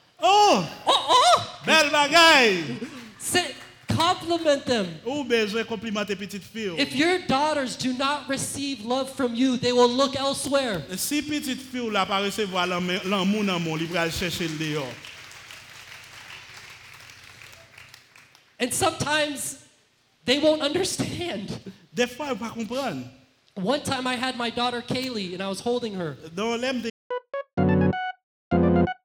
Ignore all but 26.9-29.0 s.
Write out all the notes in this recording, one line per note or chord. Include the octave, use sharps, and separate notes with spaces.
B4
C#5
F#2 D3 F#3 B3 F5
A5
G#5
F#5
F2 F3 G#3 B3 F5
D5
F5
F#5